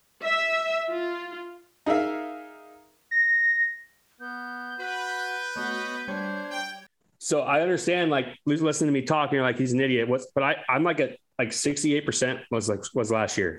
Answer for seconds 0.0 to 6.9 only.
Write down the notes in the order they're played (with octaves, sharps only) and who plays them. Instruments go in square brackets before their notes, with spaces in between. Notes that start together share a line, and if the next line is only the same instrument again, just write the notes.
[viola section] E5
F4
[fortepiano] D#4 G#4 A#4 E5 F5
[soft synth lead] A#6
[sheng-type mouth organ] B3 [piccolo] G6
[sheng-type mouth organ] F#4 B5 [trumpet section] B4
[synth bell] A3 B3 F#4 [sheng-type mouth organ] C#5 D#5
[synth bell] G3 C#5 G#6 [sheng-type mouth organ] D4 C5
[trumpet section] G5